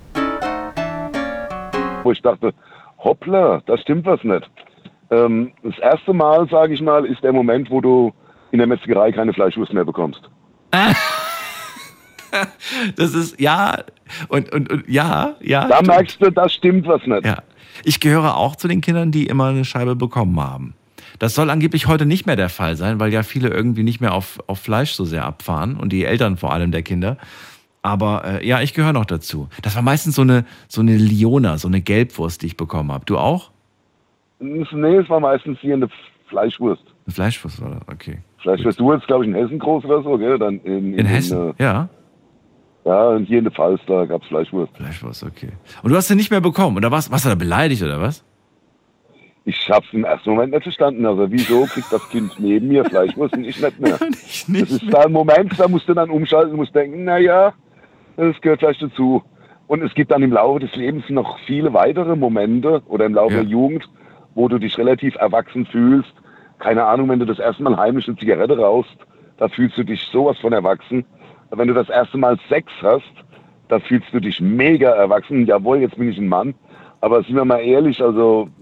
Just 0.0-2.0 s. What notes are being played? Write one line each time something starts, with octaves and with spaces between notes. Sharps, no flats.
C#4 D#4 E4 A4 D5
A3 D#4 C5 F#5
E3 D4 E5 A5
A#3 C#4 C#5 D5
F#3
F#3 C4 C#4 G#4 C5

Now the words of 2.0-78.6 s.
wo ich dachte, hoppla, da stimmt was nicht. Ähm, das erste Mal, sage ich mal, ist der Moment, wo du in der Metzgerei keine Fleischwurst mehr bekommst. Das ist, ja, und, und, und ja, ja. Da stimmt. merkst du, da stimmt was nicht. Ja. Ich gehöre auch zu den Kindern, die immer eine Scheibe bekommen haben. Das soll angeblich heute nicht mehr der Fall sein, weil ja viele irgendwie nicht mehr auf, auf Fleisch so sehr abfahren und die Eltern vor allem der Kinder. Aber äh, ja, ich gehöre noch dazu. Das war meistens so eine, so eine Liona, so eine Gelbwurst, die ich bekommen habe. Du auch? Nee, es war meistens hier eine Fleischwurst. Eine Fleischwurst war das, okay. Fleischwurst, du jetzt, glaube ich, in Hessen groß oder so, gell? Dann in, In Hessen, äh, ja. Ja, und hier in der Pfalz, da gab es Fleischwurst. Fleischwurst, okay. Und du hast sie nicht mehr bekommen, oder was? Warst du da beleidigt, oder was? Ich hab's im ersten Moment nicht verstanden. Also wieso kriegt das Kind neben mir Fleischwurst und ich nicht mehr? ich nicht das ist da ein Moment, da musst du dann umschalten musst denken, naja, das gehört vielleicht dazu. Und es gibt dann im Laufe des Lebens noch viele weitere Momente oder im Laufe Ja. der Jugend, wo du dich relativ erwachsen fühlst. Keine Ahnung, wenn du das erste Mal heimisch eine Zigarette rauchst, da fühlst du dich sowas von erwachsen. Wenn du das erste Mal Sex hast, da fühlst du dich mega erwachsen. Jawohl, jetzt bin ich ein Mann. Aber sind wir mal ehrlich, also